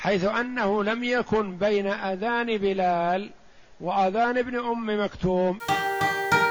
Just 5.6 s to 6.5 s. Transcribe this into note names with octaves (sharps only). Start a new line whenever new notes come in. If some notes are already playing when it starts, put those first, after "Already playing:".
Already playing: A#4
G4
G4
A#4